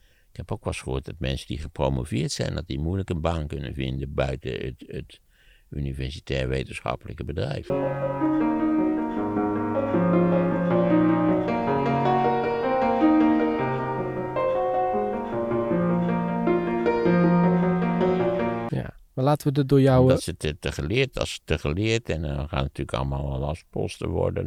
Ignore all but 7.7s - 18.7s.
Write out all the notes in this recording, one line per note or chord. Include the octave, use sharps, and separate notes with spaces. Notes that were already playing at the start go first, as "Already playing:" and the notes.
Already playing: C#3 F#3 C#4
C#4
C#4
D#4
A#3
D#4
F#3
A#3
G#2
G#2
A#3
C#4
F3
F4
C#4
F3
A#2
D#4
D#4
F#3
A#3
C#3
A#3
F#4
A#4
A#4
C4
A#3
D#4
A#3
A#4
C3
C3
F#3
F#3
C5
F#4
F#4
G#3
A#3
A#2
A#2
F3
A#3
A#3
A#3
F4
A#3
A#4
F3
F3
F#3
F#3
A#3
F#3
A#2
A#3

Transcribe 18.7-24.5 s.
Ja, maar laten we het door jou... Omdat eh, ze te, te geleerd, als te geleerd en dan gaan het natuurlijk allemaal lastposten worden.